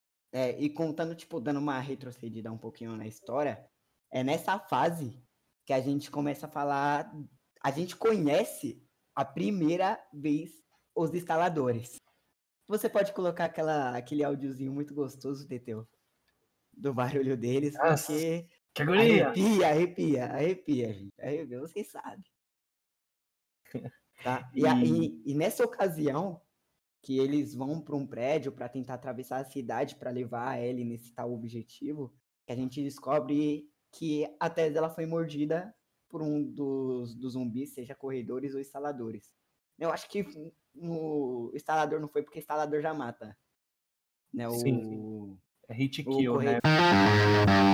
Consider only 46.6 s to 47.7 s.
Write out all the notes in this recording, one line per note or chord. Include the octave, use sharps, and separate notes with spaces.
D#3
F3
G2
G#2
G2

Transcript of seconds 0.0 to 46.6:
É, e contando, tipo, dando uma retrocedida um pouquinho na história, é nessa fase que a gente começa a falar, a gente conhece a primeira vez os instaladores. Você pode colocar aquela, aquele áudiozinho muito gostoso, Teteu, do barulho deles, Nossa, porque que agonia. arrepia, arrepia, arrepia, gente. Arrepia, vocês sabem. Tá? E, e, e nessa ocasião, que eles vão para um prédio para tentar atravessar a cidade para levar a Ellie nesse tal objetivo, que a gente descobre que a Tess ela foi mordida por um dos, dos zumbis, seja corredores ou instaladores. Eu acho que no instalador não foi porque instalador já mata. Né? O, sim, É hit kill, né?